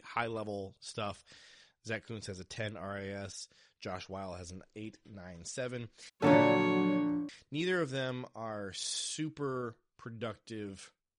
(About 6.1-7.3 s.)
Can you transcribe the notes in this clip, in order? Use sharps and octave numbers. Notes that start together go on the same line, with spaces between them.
A#2 D3 F3 F#3 D4 A4 B4 C#5